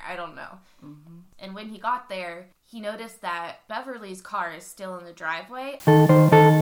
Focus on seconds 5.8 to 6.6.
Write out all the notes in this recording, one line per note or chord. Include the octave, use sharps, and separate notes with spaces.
D#3 A4
D#3 C5
D#3 A4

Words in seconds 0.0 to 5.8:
I don't know. Mm-hmm. And when he got there, he noticed that Beverly's car is still in the driveway